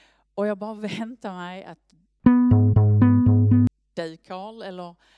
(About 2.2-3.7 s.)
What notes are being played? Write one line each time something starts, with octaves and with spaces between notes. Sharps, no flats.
B3
G#2
G#2
B3
G#2
B3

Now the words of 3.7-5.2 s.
du Karl eller